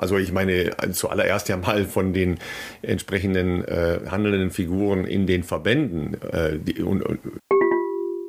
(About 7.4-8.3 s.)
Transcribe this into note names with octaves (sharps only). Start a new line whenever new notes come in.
G4
F4
F4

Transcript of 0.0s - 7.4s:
Also ich meine zuallererst ja mal von den entsprechenden äh, handelnden Figuren in den Verbänden. Äh, die, und, und,